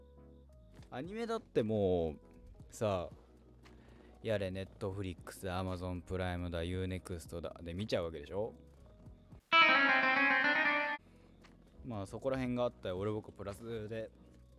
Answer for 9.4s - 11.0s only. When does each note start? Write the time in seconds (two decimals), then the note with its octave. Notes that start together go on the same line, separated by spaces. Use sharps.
9.53 E4
9.61 D#4
9.69 C4
9.75 C#4
9.89 C4
10.03 C4
10.16 C#4
10.31 C4
10.44 D4
10.55 D#4
10.65 D4